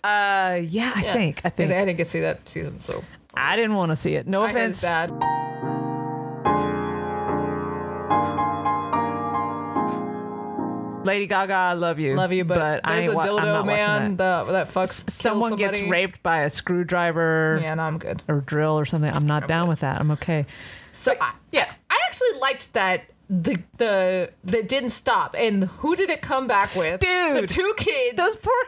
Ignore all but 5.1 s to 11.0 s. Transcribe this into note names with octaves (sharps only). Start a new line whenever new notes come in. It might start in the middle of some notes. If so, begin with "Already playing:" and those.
Already playing: C3 D#3 A#3
G5 A#5
C3 D#3 A#3
F2 D3 G#3 G#5 C6
F2 D3 G#3
G2 D#3 A#3 D4 G#5 C6
G#5 C6
G#5 C6
G2 D#3 A#3 D4 A#5 D6
G#5 C6
A#2 F3 G#3 C4 D#4 G#5 C6
A#2 F3 G#3 C4 D#4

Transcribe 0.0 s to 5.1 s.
Uh, yeah, I Yeah. think. I think. I didn't get to see that season, so I didn't want to see it. No I heard offense.